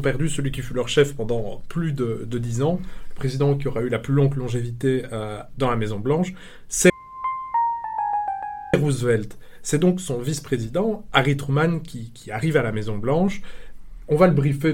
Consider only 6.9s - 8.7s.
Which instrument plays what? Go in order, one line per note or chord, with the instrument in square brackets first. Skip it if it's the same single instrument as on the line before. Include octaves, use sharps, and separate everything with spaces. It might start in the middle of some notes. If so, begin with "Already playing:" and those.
Already playing: [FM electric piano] C6
C6
A#5
A5
G#5
G#5
G5
G#5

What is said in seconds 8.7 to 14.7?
Roosevelt. C'est donc son vice-président, Harry Truman, qui, qui arrive à la Maison-Blanche on va le briefer